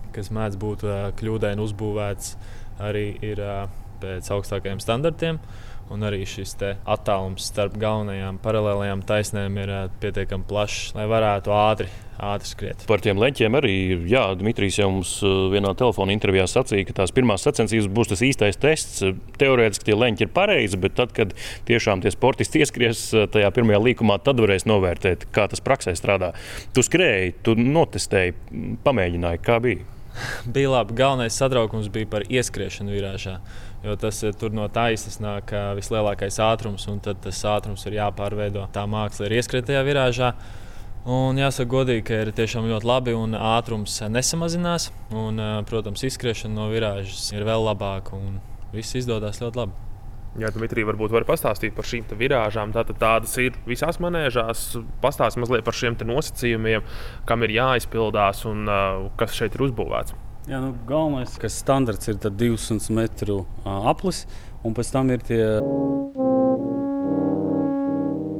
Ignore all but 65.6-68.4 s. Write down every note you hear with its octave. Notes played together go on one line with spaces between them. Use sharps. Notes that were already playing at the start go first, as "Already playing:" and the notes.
Already playing: D#2 C#3 C#4
C2 A#2 C4
C#4
G2 D#3
C#4
G2 D#3